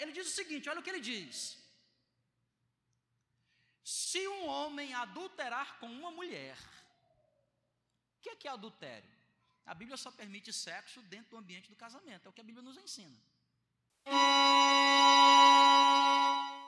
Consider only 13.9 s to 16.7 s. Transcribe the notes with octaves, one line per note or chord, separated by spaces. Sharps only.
C#4 B5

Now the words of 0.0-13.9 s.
Ele diz o seguinte: olha o que ele diz. Se um homem adulterar com uma mulher, o que é, que é adultério? A Bíblia só permite sexo dentro do ambiente do casamento, é o que a Bíblia nos ensina.